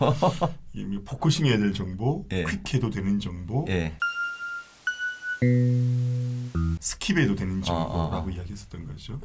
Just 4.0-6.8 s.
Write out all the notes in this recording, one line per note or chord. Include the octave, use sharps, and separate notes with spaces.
F6
F#6
B2
E2